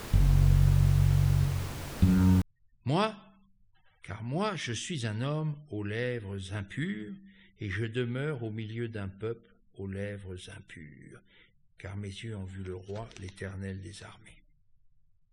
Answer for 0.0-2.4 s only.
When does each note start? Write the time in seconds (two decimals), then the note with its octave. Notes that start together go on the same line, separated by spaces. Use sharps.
0.13 F#1
2.02 F#2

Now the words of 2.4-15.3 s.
Moi, car moi je suis un homme aux lèvres impures, et je demeure au milieu d'un peuple aux lèvres impures, car mes yeux ont vu le roi, l'Éternel des armées.